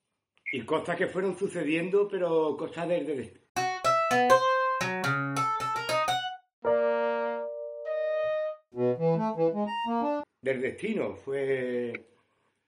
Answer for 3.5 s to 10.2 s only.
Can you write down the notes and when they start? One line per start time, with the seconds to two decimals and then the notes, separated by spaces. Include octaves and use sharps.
3.56 F#4
3.85 E5
4.11 B3
4.30 C5
4.81 F#3
5.04 C#3
5.36 A4
5.60 A4
5.76 A#4
5.89 D#4
6.08 F#5
6.65 A#3 A#4 D5
7.86 D#5
8.74 B2
8.97 E3
9.16 A3
9.36 E3
9.54 G#3
9.67 A#5
9.87 A#3
10.01 D4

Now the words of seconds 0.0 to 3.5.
y cosas que fueron sucediendo, pero cosas del, del-